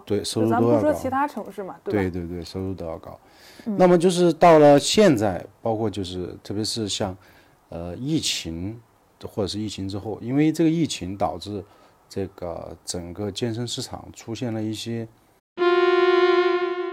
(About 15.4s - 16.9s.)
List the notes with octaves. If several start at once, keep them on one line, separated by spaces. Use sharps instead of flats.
F4 F#4